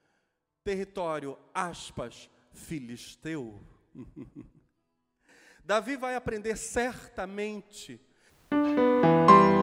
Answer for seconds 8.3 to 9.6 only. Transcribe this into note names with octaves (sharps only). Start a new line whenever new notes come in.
D4
B3
E3
G3 C6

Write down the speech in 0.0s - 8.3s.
território, aspas, filisteu. Davi vai aprender certamente